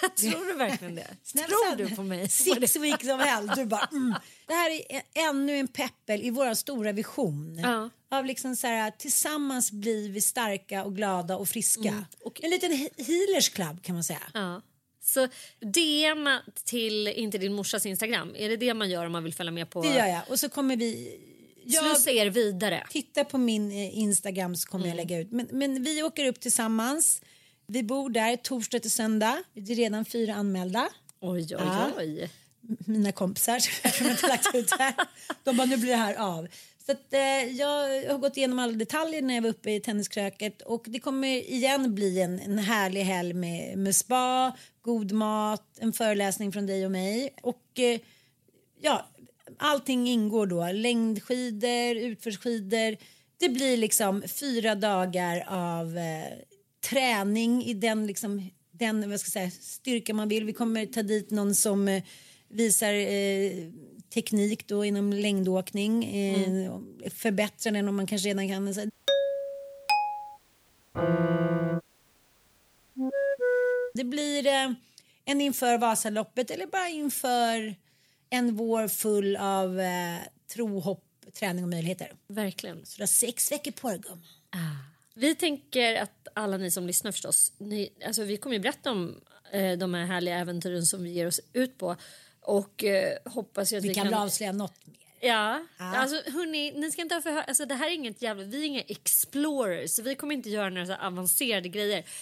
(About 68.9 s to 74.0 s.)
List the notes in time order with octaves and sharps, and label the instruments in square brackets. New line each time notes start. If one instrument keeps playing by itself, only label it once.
[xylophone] C#5
G#5
[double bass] E3 F3
[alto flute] C4
C#5
B4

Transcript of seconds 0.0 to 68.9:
Tror du verkligen det? Tror du på mig? Six weeks of hell. Du bara, mm. Det här är ä- ännu en peppel i vår stora vision. Ja. Av liksom så här, tillsammans blir vi starka och glada och friska. Mm. Och- En liten he- healers club kan man säga. Ja. Så DM till inte din morsas Instagram. Är det det man gör om man vill följa med på Det gör jag. Och så kommer vi... Jag Slussa er vidare? tittar på min eh, Instagram så kommer jag Mm. lägga ut. Men, men vi åker upp tillsammans. Vi bor där torsdag till söndag. Det är redan fyra anmälda. Oj, oj, Ja. oj. mina kompisar som jag inte lagt ut här. De bara, nu blir det här av. Så att, eh, jag har gått igenom alla detaljer när jag var uppe i tenniskröket och det kommer igen bli en, en härlig helg med, med spa, god mat, en föreläsning från dig och mig och eh, ja, allting ingår då. Längdskidor, utförsskidor. Det blir liksom fyra dagar av eh, träning i den, liksom, den vad ska jag säga, styrka man vill. Vi kommer ta dit någon som eh, visar eh, teknik då inom längdåkning. Eh, Förbättra den om man kanske redan kan.